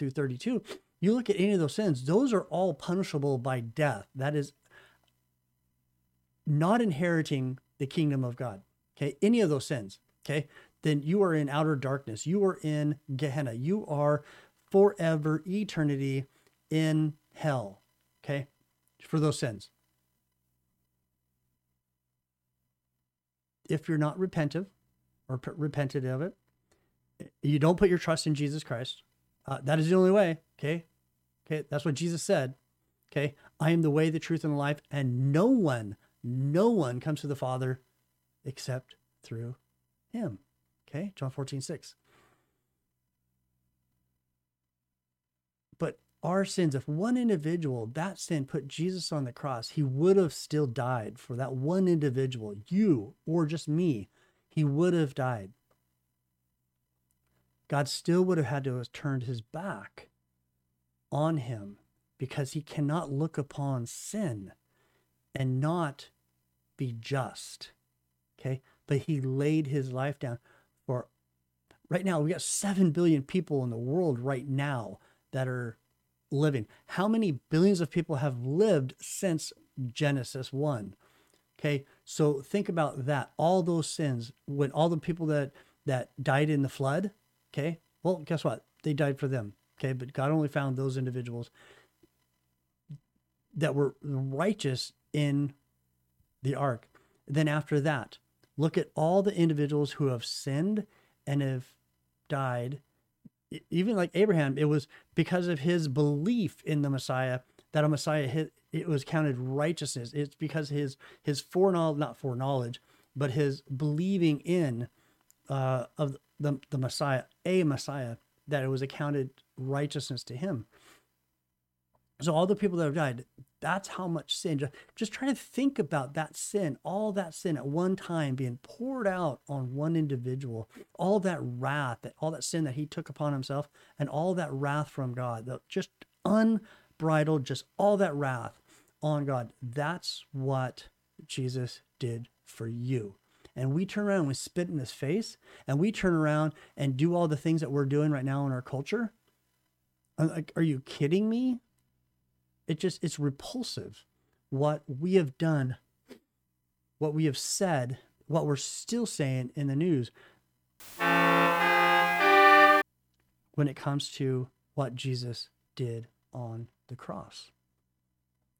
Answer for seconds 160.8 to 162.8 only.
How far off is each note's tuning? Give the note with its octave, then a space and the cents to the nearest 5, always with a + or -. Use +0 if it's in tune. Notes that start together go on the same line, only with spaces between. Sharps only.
F3 -40 C#4 +0 A4 +20
F3 +0 G#4 -25
D4 +35 G4 +0 D5 +25